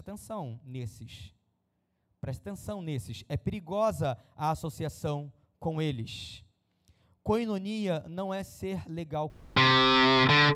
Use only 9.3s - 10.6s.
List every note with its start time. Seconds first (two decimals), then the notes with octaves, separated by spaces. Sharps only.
9.57 C3
10.29 D3